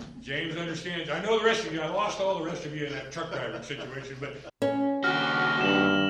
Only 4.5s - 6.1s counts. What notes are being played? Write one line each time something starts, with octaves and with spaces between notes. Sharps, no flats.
C#4
D#2 F#4 F6 A#6
G2 E7 F#7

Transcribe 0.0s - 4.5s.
James understands. I know the rest of you. I lost all the rest of you in that truck driver situation, but